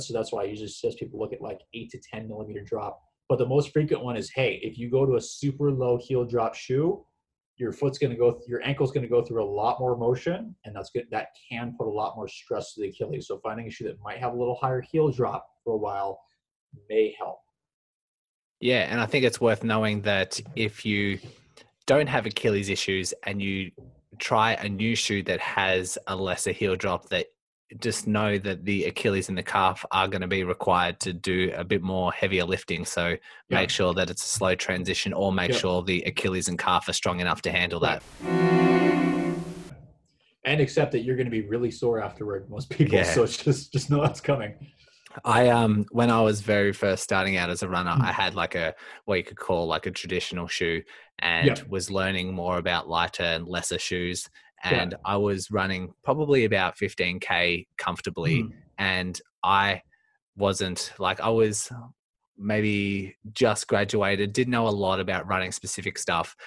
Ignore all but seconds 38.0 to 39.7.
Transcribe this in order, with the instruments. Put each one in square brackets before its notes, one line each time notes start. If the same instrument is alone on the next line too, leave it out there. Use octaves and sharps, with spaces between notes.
[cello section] E3 F3 C4 D4 F4 F#4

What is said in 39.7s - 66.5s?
that. And accept that you're going to be really sore afterward, most people. Yeah. So just just know that's coming. I um when I was very first starting out as a runner, mm. I had like a what you could call like a traditional shoe and was learning more about lighter and lesser shoes. And yeah. I was running probably about 15k comfortably, mm. and I wasn't like I was maybe just graduated, didn't know a lot about running specific stuff.